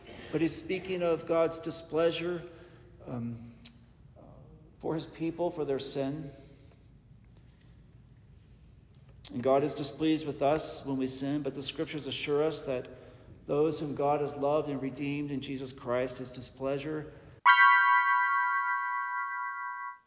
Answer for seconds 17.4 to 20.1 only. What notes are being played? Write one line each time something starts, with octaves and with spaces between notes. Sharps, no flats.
B5 C#6 F6 G6 B6